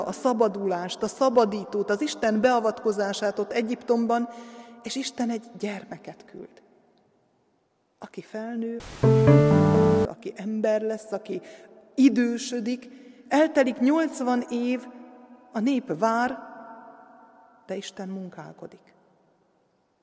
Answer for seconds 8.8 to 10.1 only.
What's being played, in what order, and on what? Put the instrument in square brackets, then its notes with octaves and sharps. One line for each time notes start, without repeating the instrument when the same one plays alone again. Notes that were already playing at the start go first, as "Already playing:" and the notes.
[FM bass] C3 [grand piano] A3
[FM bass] C#3 [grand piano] D4
[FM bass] D3
[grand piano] G2 [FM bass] D#3
[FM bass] E3 [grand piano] A3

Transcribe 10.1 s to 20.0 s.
aki ember lesz, aki idősödik, eltelik 80 év, a nép vár, de Isten munkálkodik.